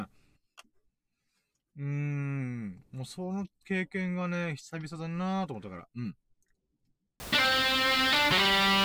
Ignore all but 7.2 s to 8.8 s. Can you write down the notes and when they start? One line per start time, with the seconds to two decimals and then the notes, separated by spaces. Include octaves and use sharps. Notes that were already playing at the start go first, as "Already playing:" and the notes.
7.33 D4
7.38 C4
8.13 D4
8.31 F#3
8.37 G3